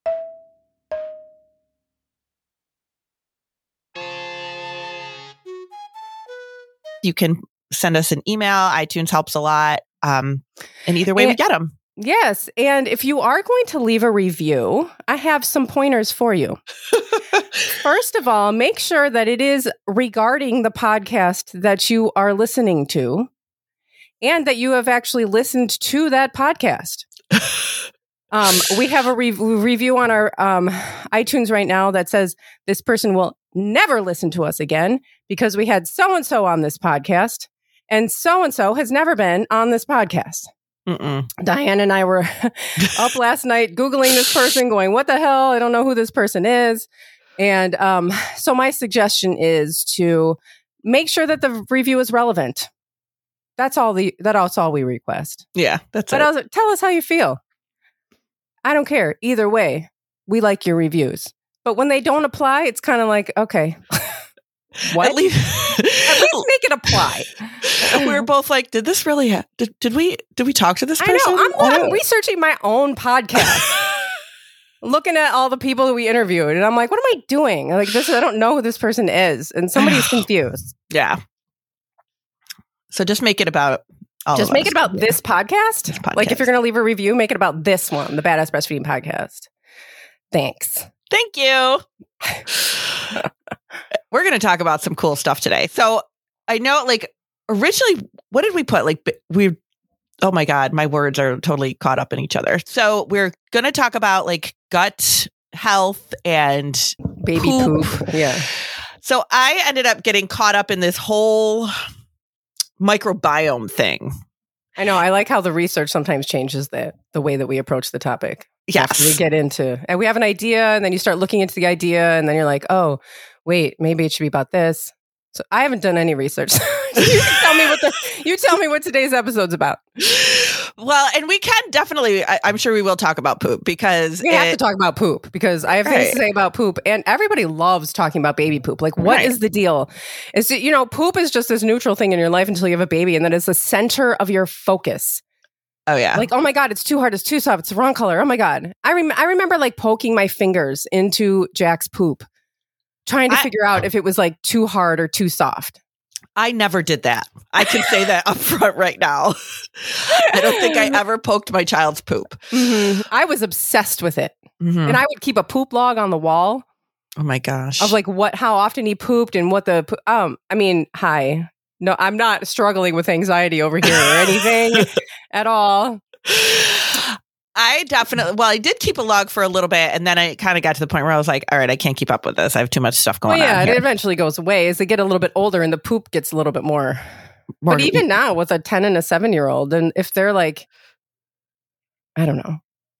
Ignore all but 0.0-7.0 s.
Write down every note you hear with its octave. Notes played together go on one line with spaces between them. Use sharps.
E5
D#5
F3 G#4 C#5 A5
F#4
G#5
A5
B4
D#5